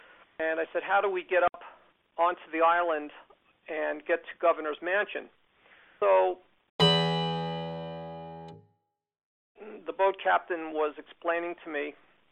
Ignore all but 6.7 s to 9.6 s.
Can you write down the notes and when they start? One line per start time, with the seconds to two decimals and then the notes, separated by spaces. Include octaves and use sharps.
6.80 E2 B5